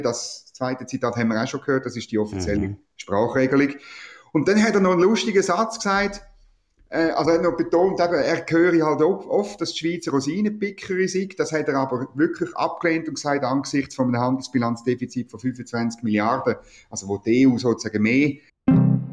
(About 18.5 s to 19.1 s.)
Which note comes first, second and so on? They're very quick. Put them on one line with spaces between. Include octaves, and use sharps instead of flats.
C4 E3 G3 C3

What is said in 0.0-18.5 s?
Das zweite Zitat haben wir auch schon gehört, das ist die offizielle mhm. Sprachregelung. Und dann hat er noch einen lustigen Satz gesagt, also er hat noch betont, eben, er höre halt oft, dass die Schweizer Rosinenpickerin sind. Das hat er aber wirklich abgelehnt und gesagt, angesichts von einem Handelsbilanzdefizit von 25 Milliarden, also wo die EU sozusagen mehr